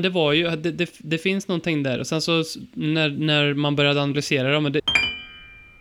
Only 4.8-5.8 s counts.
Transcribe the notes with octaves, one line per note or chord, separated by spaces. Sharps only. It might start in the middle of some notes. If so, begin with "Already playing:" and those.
G7
D7
F#7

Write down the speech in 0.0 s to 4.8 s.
det var ju, det, det, det, finns någonting där. Och sen så när, när man började analysera det, men det,